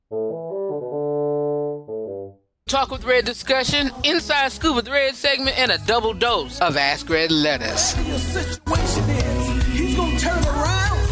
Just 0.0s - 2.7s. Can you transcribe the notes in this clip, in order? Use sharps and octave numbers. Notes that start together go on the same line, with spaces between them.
A2
E3
G3
D3
B2
D3
A2
G2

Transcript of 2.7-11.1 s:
Talk with Redd discussion, Inside Scoop with Redd segment, and a double dose of Ask Redd Letters. He's gonna turn around